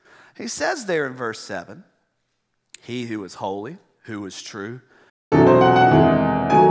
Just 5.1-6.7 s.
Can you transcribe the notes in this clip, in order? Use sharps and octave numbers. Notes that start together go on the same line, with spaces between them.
E1 E2 C3 F#3 A4
C5
F#5
F#5
E2 C3 D#3 G#3
D#3 F#3 A3 G#5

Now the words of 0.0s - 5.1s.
He says there in verse 7 He who is holy, who is true,